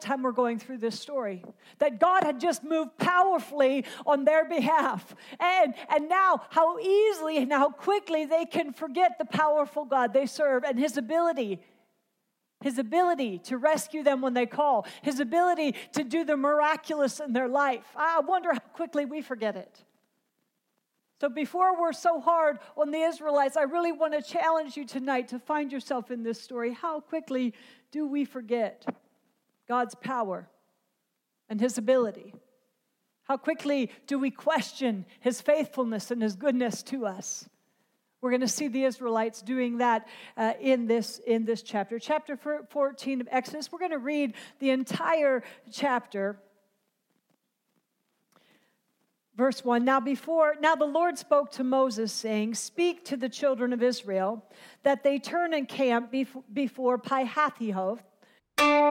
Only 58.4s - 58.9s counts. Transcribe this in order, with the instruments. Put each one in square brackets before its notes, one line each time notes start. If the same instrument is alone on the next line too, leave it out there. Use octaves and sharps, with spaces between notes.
[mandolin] D4 D5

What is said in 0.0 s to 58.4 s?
time we're going through this story. That God had just moved powerfully on their behalf. And, and now, how easily and how quickly they can forget the powerful God they serve and his ability his ability to rescue them when they call, his ability to do the miraculous in their life. I wonder how quickly we forget it. So, before we're so hard on the Israelites, I really want to challenge you tonight to find yourself in this story. How quickly do we forget God's power and his ability? How quickly do we question his faithfulness and his goodness to us? We're going to see the Israelites doing that uh, in, this, in this chapter. Chapter 14 of Exodus, we're going to read the entire chapter. Verse 1 Now before now the Lord spoke to Moses, saying, Speak to the children of Israel that they turn and camp before, before Pihahiroth,